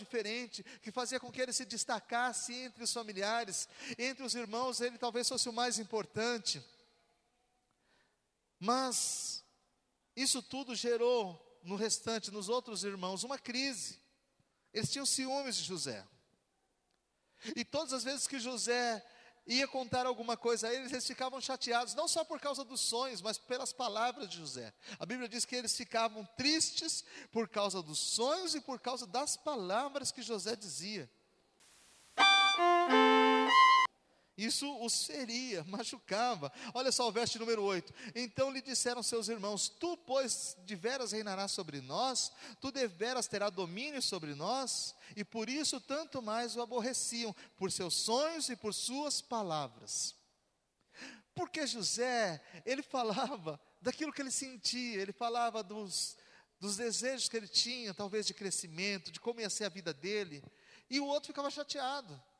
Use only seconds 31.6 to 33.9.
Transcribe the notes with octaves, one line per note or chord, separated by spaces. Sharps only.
G5 D6
F4
C4 A4
B5 C6